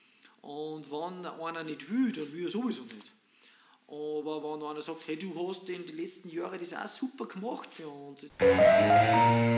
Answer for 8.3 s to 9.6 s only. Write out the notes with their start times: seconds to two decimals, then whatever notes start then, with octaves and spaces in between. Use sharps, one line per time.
8.41 F#2 B4
8.59 G2 D#5
8.66 E5
8.78 G#2
8.90 F5
8.95 A2
9.14 A#2 A#5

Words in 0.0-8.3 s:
Und wenn einer nicht will, dann will er sowieso nicht. Aber wenn einer sagt, hey, du hast in den letzten Jahren das auch super gemacht für uns,